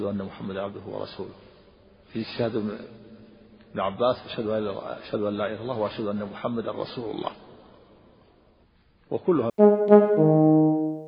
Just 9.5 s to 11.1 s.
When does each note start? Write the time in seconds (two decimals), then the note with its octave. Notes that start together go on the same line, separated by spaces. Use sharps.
9.59 G#3
9.89 G#3
10.17 D#3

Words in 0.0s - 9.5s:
أن محمدا عبده ورسوله. في شهادة ابن عباس أشهد أن لا إله إلا الله وأشهد أن محمدا رسول الله وكلها